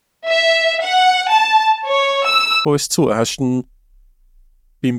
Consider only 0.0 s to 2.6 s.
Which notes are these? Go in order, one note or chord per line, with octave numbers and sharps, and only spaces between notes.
E5
F#5
A5
C#5
E6